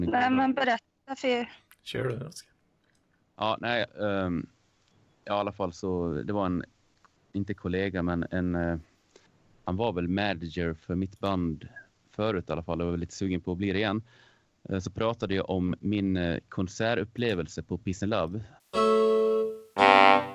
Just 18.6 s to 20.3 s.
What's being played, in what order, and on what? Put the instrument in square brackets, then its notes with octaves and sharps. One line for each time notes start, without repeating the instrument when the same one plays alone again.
[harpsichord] F#3 A3 E5
[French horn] G2 [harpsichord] C3 B3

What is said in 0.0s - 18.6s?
igår. Nej, men berätta för Kör du? Ja, nej. ehm, ja, I alla fall så det var en, inte kollega, men en... eh, han var väl manager för mitt band förut i alla fall och var lite sugen på att bli det igen. Eh, så pratade jag om min eh, konsertupplevelse på Peace and Love